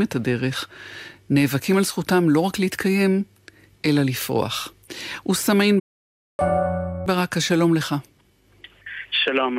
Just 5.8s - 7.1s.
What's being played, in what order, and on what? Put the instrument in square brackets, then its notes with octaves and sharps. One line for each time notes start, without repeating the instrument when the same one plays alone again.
[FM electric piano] F2 C#5 [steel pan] D5 F#5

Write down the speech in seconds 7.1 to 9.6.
ברק, השלום לך. שלום